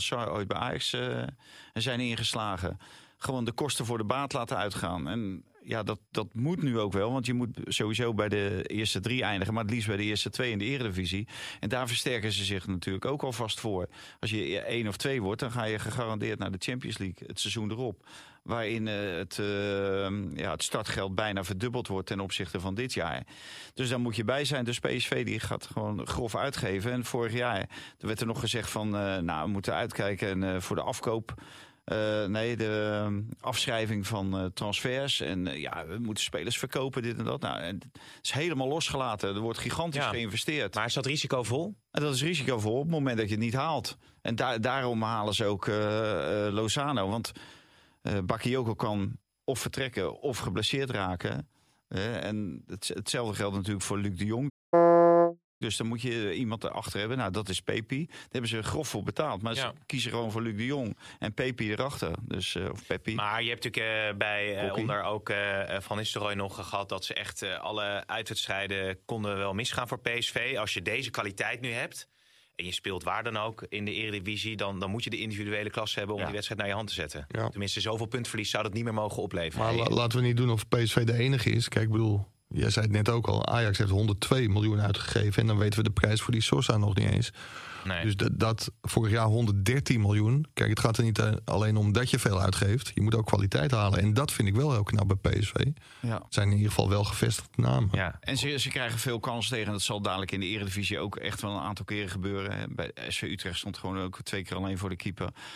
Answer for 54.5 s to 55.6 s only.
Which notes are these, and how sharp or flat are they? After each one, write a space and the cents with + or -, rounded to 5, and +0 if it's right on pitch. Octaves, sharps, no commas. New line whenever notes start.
F3 -40